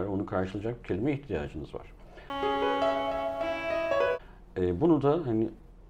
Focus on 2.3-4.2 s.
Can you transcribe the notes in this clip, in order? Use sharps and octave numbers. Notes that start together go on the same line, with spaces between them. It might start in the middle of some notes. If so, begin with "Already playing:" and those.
Already playing: C#4
G#4
B4
E5
E5
E4 E5
D#5
C#5
B4